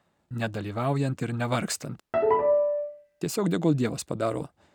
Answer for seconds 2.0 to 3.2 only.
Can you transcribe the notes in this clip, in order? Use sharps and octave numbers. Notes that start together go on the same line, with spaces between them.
E5
A4
B5
D5